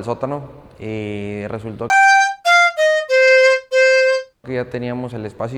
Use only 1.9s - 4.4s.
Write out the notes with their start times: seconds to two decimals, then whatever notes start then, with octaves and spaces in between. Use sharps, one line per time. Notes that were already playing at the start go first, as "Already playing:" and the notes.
Already playing: G5
2.45 F5
2.77 D#5
3.09 C5
3.71 C5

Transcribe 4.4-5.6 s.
que ya teníamos el espacio